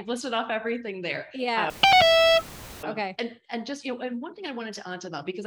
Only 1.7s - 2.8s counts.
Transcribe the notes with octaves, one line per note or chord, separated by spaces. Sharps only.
G5
F#5
E5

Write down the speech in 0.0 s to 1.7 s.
you've listed off everything there. Yeah.